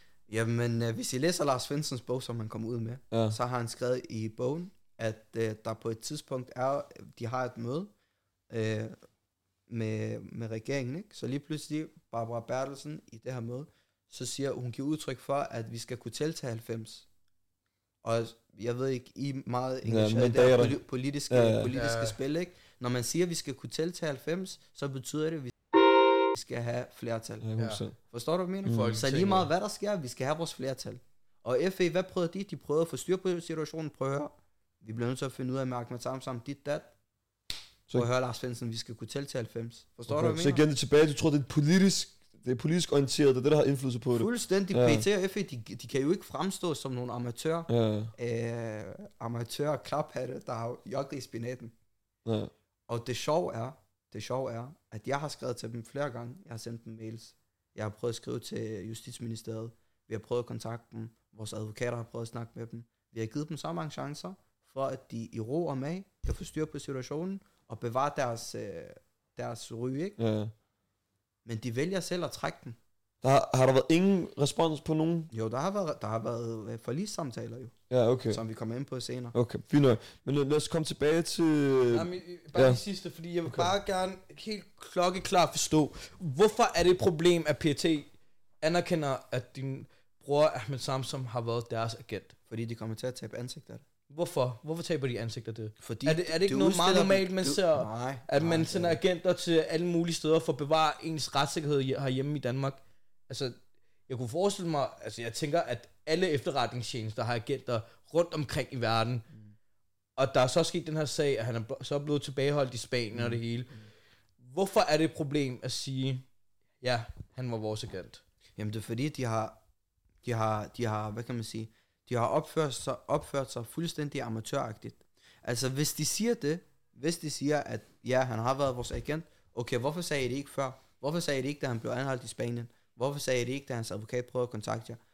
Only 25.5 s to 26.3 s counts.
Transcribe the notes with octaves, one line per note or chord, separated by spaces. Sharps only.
E4 G4 A#4 C5